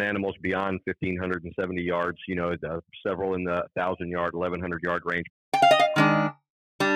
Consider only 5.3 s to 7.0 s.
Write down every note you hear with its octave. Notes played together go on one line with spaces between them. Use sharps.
G5
F5
D#5
F5
D#3 G#3 D4
G3 D4